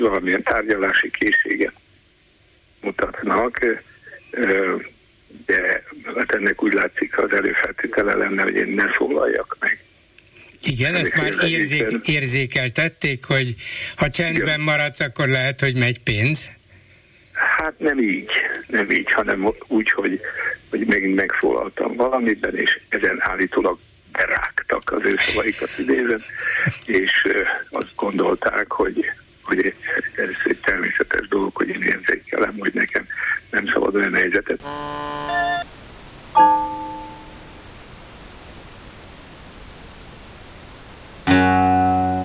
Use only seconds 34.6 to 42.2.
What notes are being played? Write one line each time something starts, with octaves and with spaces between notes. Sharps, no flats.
D3
F5 A6
D#4 C5 A5 D6
F#2 F#3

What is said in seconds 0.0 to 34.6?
valamilyen tárgyalási készséget mutatnak, de hát ennek úgy látszik az előfeltétele lenne, hogy én ne szólaljak meg. Igen, ezt már érzék, érzékeltették, hogy ha csendben maradsz, akkor lehet, hogy megy pénz. Hát nem így, nem így, hanem úgy, hogy, hogy megint megszólaltam valamiben, és ezen állítólag berágtak az ő szavaikat idézem, és azt gondolták, hogy, hogy ez egy természetes dolog, hogy én érzékelem, hogy nekem nem szabad olyan helyzetet